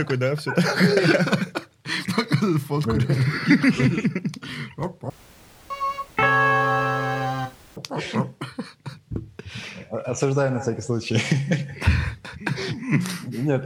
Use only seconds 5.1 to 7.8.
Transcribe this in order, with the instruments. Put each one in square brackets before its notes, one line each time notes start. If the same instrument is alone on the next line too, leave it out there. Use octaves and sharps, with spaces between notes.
[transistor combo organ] C#5
[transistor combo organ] C3 G5 [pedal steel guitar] A4 C#5